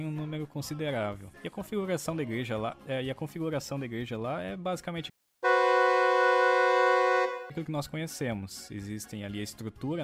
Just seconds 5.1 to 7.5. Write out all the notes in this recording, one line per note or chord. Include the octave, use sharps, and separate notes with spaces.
F#4 B4 C5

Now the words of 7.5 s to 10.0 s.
aquilo que nós conhecemos. Existem ali a estrutura,